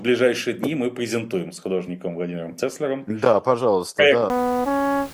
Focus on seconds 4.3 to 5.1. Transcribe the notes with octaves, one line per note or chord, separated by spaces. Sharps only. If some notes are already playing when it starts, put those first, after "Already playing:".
Already playing: B3
C#4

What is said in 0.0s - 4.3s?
ближайшие дни мы презентуем с художником Владимиром Цеслером да, пожалуйста, проект, да.